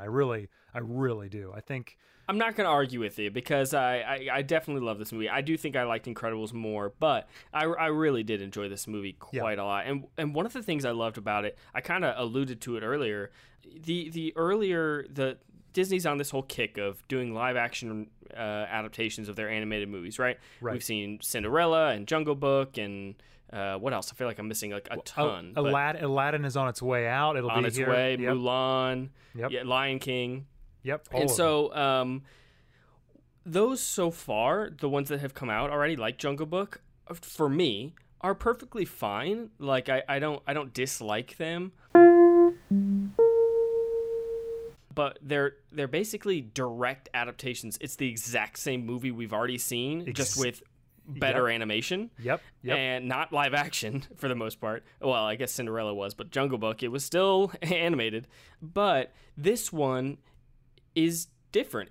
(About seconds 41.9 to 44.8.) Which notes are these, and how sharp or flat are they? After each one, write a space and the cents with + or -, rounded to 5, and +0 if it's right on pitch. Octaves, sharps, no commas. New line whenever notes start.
F4 -20
G3 +20
A#4 -30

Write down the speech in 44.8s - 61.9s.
but they're they're basically direct adaptations it's the exact same movie we've already seen just with better Yep. animation Yep, yep. and not live action for the most part well i guess cinderella was but jungle book it was still animated but this one is different.